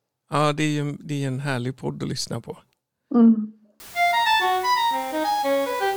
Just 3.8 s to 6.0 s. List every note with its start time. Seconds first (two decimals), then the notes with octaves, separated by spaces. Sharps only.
3.96 F5
4.13 A#5
4.26 A5
4.40 F#4
4.64 B5
4.77 A#5
4.92 C4
5.12 D#4
5.24 G#5
5.44 C#4
5.66 B4
5.81 G4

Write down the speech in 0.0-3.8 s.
ja det är ju det är en härlig podd att lyssna på. Mm.